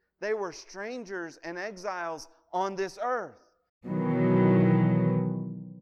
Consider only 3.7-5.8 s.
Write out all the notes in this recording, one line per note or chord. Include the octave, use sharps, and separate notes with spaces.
B2 D#3 E3 F#3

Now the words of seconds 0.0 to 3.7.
They were strangers and exiles on this earth.